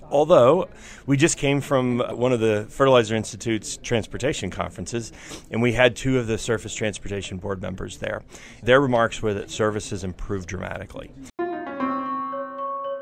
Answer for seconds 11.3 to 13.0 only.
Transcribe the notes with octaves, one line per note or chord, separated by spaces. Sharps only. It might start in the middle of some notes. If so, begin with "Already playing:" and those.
F4
D#4
C#4
C4 C#6
C#6
C#5
C#6
C#5